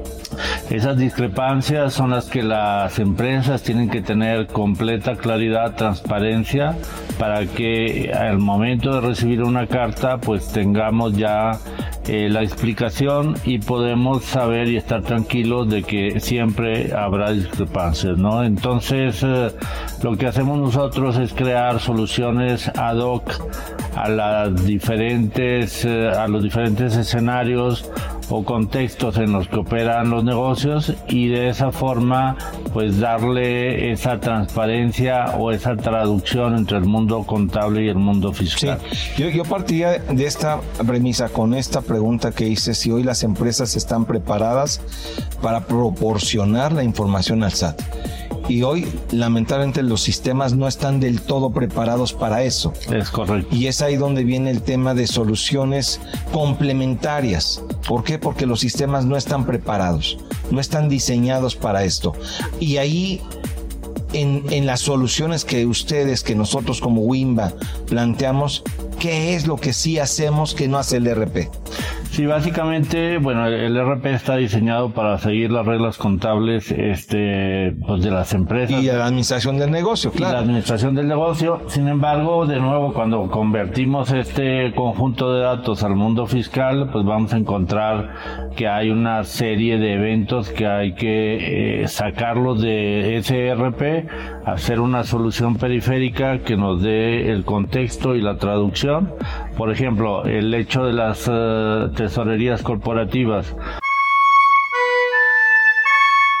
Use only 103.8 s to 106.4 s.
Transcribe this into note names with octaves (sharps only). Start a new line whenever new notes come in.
C#6
B4
A5
C#6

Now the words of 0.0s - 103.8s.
Esas discrepancias son las que las empresas tienen que tener completa claridad, transparencia, para que al momento de recibir una carta pues tengamos ya eh, la explicación y podemos saber y estar tranquilos de que siempre habrá discrepancias, ¿no? Entonces, eh, lo que hacemos nosotros es crear soluciones ad hoc a las diferentes eh, a los diferentes escenarios o contextos en los que operan los negocios y de esa forma pues darle esa transparencia o esa traducción entre el mundo contable y el mundo fiscal. Yo, yo partiría de esta premisa con esta pregunta que hice, si hoy las empresas están preparadas para proporcionar la información al SAT. Y hoy, lamentablemente, los sistemas no están del todo preparados para eso. Es correcto. Y es ahí donde viene el tema de soluciones complementarias. ¿Por qué? Porque los sistemas no están preparados, no están diseñados para esto. Y ahí en, en, las soluciones que ustedes, que nosotros como Wimba planteamos, ¿qué es lo que sí hacemos que no hace el RP? Sí, básicamente, bueno, el RP está diseñado para seguir las reglas contables este, pues de las empresas. Y la administración del negocio, claro. Y la administración del negocio. Sin embargo, de nuevo, cuando convertimos este conjunto de datos al mundo fiscal, pues vamos a encontrar que hay una serie de eventos que hay que eh, sacarlos de ese RP, hacer una solución periférica que nos dé el contexto y la traducción. Por ejemplo, el hecho de las uh, tesorerías corporativas.